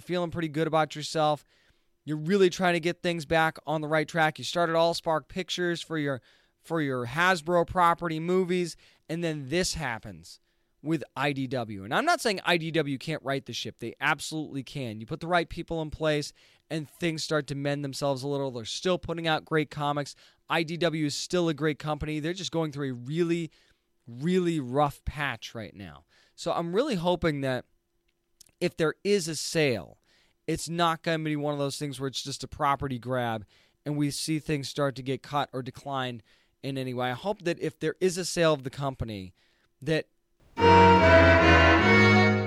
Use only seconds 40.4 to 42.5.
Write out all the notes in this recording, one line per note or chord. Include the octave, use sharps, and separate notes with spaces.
F#2 C#3 E3 A#4
F2 C#3 E3 E4
E2 C#3 E3 F4
G#2 D#3 F#4